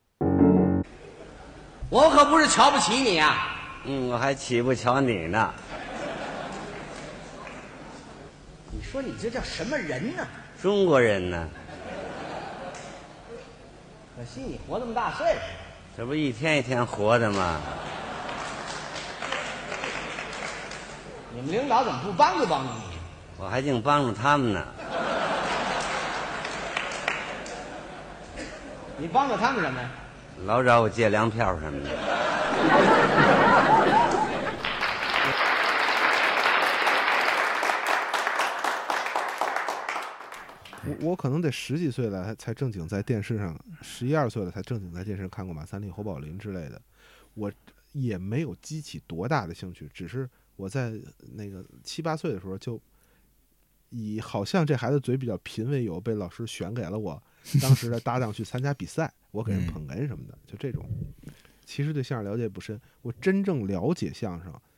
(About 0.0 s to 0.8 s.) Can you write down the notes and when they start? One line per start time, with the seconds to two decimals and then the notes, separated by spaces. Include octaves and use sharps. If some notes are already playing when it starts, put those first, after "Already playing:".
0.21 F#1
0.39 F#2 D3
0.57 F#1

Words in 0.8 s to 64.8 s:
我可不是瞧不起你啊！嗯，我还岂不瞧你呢？你说你这叫什么人呢？中国人呢，可惜你活这么大岁数，这不一天一天活的吗？你们领导怎么不帮助帮助你？我还净帮助他们呢。你帮助他们什么呀？老找我借粮票什么的。我我可能得十几岁了才才正经在电视上，十一二岁了才正经在电视上看过马三立、侯宝林之类的，我也没有激起多大的兴趣，只是我在那个七八岁的时候就以好像这孩子嘴比较贫为由，被老师选给了我当时的搭档去参加比赛，我给人捧哏什么的，就这种。其实对相声了解不深，我真正了解相声